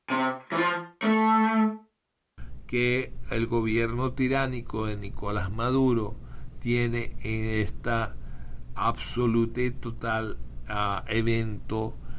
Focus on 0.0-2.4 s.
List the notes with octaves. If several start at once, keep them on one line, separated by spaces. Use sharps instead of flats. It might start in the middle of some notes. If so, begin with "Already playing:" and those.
C3
E3
F3
A3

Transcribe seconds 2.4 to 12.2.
que el gobierno tiránico de Nicolás Maduro tiene en esta absoluta y total ah, evento